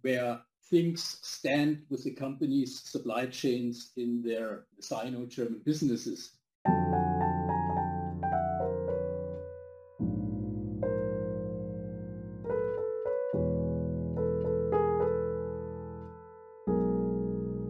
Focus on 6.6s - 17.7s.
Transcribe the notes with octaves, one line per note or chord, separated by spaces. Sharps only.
F2 D3 F#3 G5 A5
F#5 G#5
G5 A5
G#5 A#5
G#5
G5 A5
G5
E5 F#5
A#4 C5
B4 C#5
A#1 G#2 F3
A#4 C5
A#4
A4 B4
A4 B4
B4 C#5
E2 B2 G#3 B4 C#5
A4 B4
A4 B4
G#4 A#4
A4 B4
B1 B2 G#3 G#4 A#4